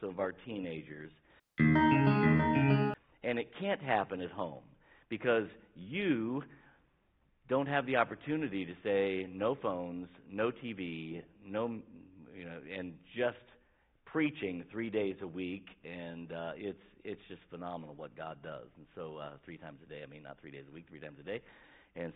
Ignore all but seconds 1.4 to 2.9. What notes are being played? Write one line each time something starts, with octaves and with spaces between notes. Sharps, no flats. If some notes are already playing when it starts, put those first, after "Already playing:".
D#2
D#4
C#3
G#3
D#2
D#4
C#3
G#3